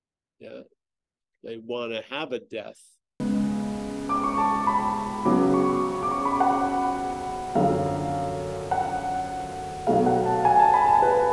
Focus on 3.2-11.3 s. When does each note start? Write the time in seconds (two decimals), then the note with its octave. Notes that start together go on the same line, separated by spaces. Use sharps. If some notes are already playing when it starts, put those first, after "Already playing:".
Already playing: C#3 G#3 B3
4.09 D6
4.24 C#6
4.38 A5
4.67 B5
5.25 C#3 F#3 B3 D6
5.54 C#6
6.03 D6
6.11 C#6
6.25 B5
6.40 F#5
7.55 F#2 D3 F3 F5
8.71 F#5
9.87 B2 F#3 A3 F5
10.06 F#5
10.26 A5
10.45 G#5
10.59 A5
10.74 B5
10.88 A5
11.02 B4